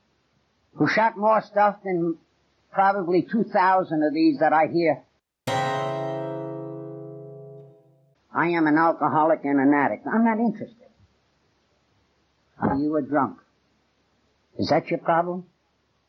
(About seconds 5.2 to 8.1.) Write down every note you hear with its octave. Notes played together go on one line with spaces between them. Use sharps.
C#3 E3 C5 E5 G5 A#5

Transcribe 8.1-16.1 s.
I am an alcoholic and an addict. I'm not interested. Are you a drunk? Is that your problem?